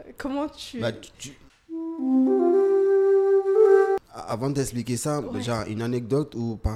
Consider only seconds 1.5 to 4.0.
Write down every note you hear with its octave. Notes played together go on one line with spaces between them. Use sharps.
E4
C4
G4
F4
G4
G4
A4
G4